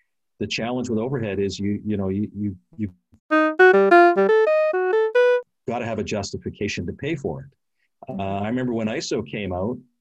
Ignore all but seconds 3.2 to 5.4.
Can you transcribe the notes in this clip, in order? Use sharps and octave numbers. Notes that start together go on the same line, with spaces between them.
D#4
F#4
G3
F4
G3
A4
D#5
F#4
A4
B4